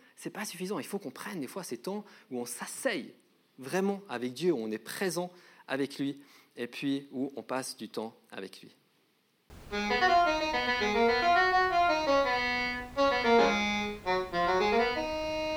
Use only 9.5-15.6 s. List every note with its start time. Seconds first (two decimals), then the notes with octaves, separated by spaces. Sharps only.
9.72 G#3
9.90 B3
10.01 F#4
10.08 F4
10.26 D#4
10.40 D#4
10.53 B3
10.67 B3
10.81 G#3
10.94 A#3
11.08 B3
11.22 F4
11.35 F#4
11.52 F#4
11.71 F4
11.89 D#4
12.07 C#4
12.25 B3
12.97 C#4
13.11 B3
13.24 A#3
13.38 C#3 F3 G#3
14.06 F#3
14.33 F3
14.47 F#3
14.60 G#3
14.72 A#3
14.78 B3
14.96 D#4